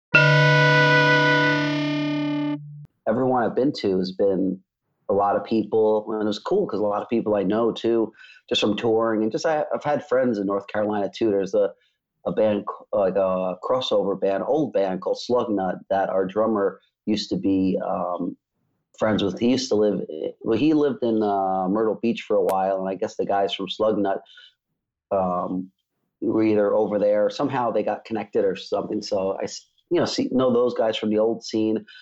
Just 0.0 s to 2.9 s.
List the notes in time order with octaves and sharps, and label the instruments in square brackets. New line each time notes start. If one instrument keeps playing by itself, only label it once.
[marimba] D3 [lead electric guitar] D4 D#5 [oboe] B4